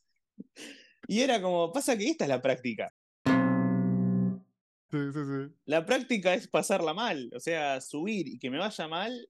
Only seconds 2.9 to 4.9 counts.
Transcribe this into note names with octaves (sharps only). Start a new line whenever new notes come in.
B1 C3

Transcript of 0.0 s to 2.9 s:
y era como, pasa que esta es la práctica.